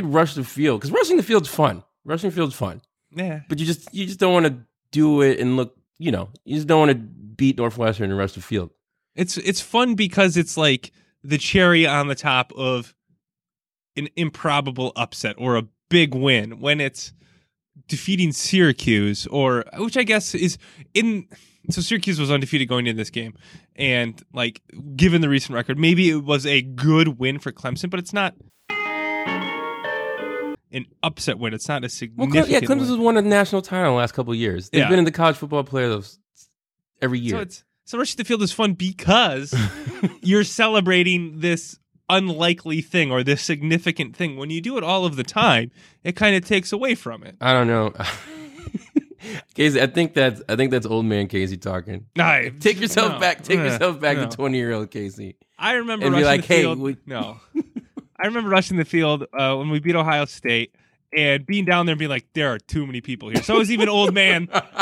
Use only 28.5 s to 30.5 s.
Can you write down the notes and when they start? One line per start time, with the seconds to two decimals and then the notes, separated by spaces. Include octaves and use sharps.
28.70 G#4
28.86 D#4 G#4
29.26 F#3 C#4 A4 C#5
29.41 A#4 C#6
29.84 A4 C5 D5
30.18 D4 G#4 B4